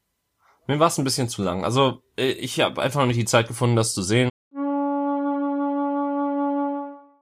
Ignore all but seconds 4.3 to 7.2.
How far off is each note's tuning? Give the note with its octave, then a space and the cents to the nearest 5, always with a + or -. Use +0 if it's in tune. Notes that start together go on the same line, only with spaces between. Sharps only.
C#4 +40